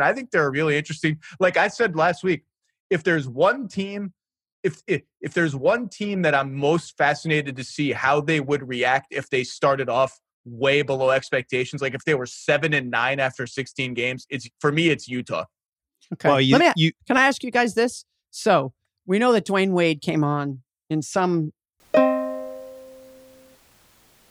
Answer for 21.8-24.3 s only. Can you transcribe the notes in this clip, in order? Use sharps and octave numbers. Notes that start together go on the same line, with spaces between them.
C4 D#5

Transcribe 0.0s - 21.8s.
I think they're really interesting. Like I said last week, if there's one team if, if if there's one team that I'm most fascinated to see how they would react if they started off way below expectations, like if they were seven and nine after 16 games, it's for me it's Utah. Okay. Well, you, Let me, you can I ask you guys this? So we know that Dwyane Wade came on in some,